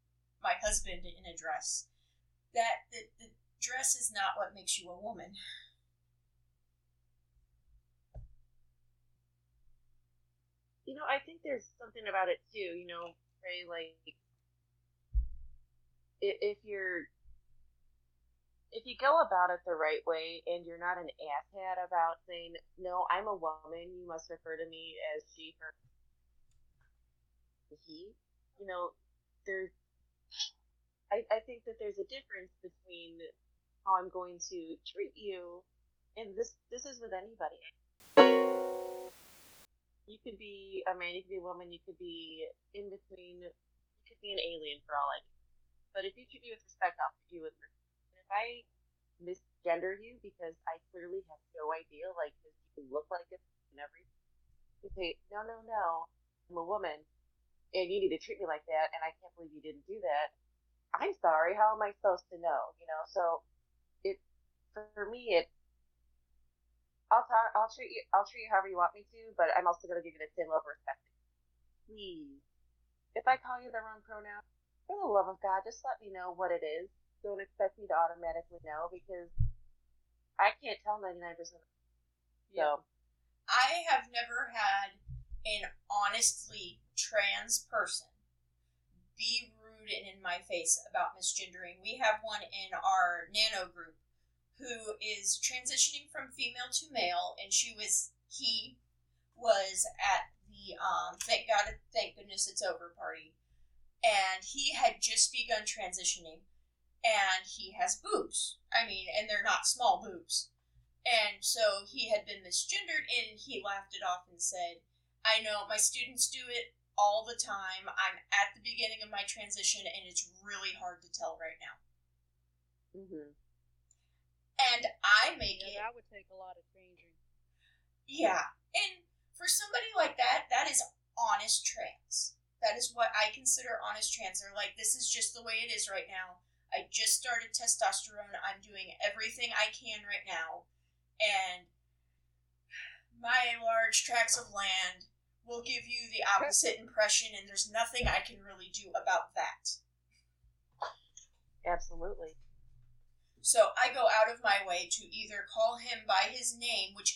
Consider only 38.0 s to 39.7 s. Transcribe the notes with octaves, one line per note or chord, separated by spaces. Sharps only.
C4 F#4 A#4 B4 C#5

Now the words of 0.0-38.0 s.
my husband in a dress. That the, the dress is not what makes you a woman. You know, I think there's something about it too. You know, like if you're if you go about it the right way and you're not an asshat about saying, no, I'm a woman, you must refer to me as she, her, he, you know, there's, I, I think that there's a difference between how I'm going to treat you, and this, this is with anybody.